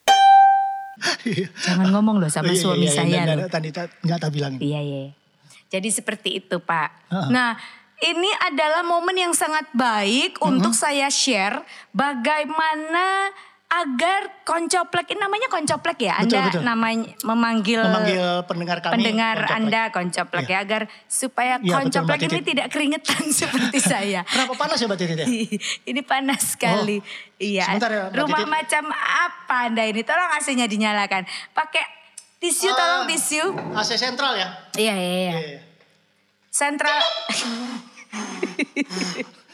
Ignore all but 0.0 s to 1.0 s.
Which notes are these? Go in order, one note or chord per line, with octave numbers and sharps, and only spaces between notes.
G5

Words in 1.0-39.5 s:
Iya. Jangan ngomong loh sama Oh, iya, suami iya, iya. saya Nggak- loh. nggak- Tadi tak- nggak tak bilangin. Iya iya. Jadi seperti itu Pak. Heeh. Nah ini adalah momen yang sangat baik untuk saya share bagaimana agar koncoplek ini namanya koncoplek ya. Betul, Anda betul. namanya memanggil Memanggil pendengar kami. pendengar koncoplek. Anda koncoplek Iya. ya agar supaya Iya, betul, koncoplek Mbak ini tidak keringetan seperti saya. Kenapa panas ya Mbak Titit ya? ini panas sekali. iya. sebentar ya, Mbak Rumah Titit. macam apa Anda ini? Tolong AC-nya dinyalakan. Pakai tisu tolong Ah. tisu. AC sentral ya? Iya iya iya. Iya. Sentral.